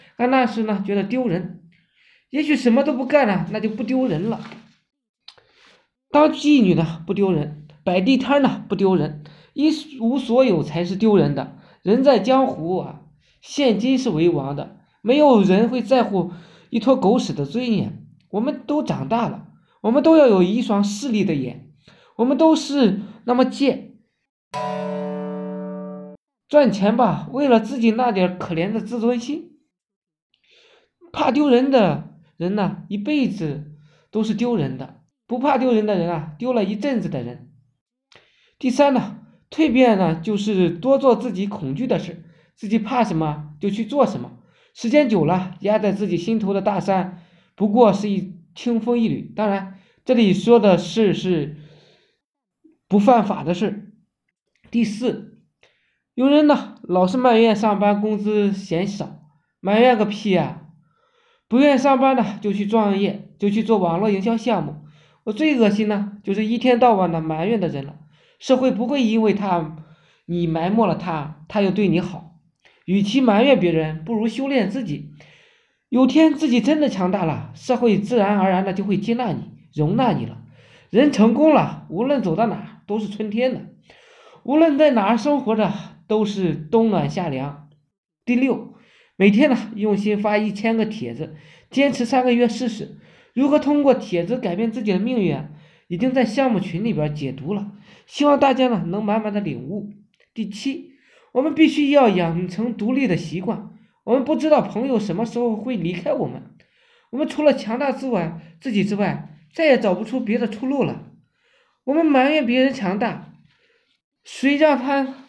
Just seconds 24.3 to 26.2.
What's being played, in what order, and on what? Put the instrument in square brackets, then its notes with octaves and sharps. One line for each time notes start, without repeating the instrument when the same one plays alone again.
[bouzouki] D3 [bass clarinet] F#3 [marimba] D#5 F#5 B5